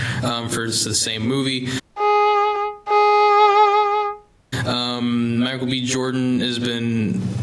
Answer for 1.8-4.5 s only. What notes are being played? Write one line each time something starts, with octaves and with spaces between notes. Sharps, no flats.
G#4
G#4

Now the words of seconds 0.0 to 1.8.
um, for the same movie.